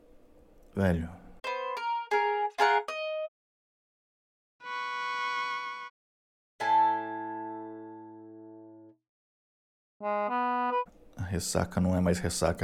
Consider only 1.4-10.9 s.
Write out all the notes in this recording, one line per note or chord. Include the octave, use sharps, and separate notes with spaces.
B3 C5
A#4
G#4 A#4
F4 G#4 A#4 F#5
D#5
B4 C#6
A2 E4 A4 G#5
G#3
B3
B4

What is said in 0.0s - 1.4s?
Velho,